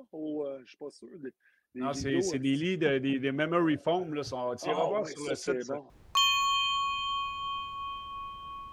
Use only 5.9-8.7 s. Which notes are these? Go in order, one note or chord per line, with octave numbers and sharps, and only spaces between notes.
C#6 G7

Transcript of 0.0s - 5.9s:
Euh, je ne suis pas sûr. non, c'est des lits, des, des, memory foam, là, sont ah, sur le site.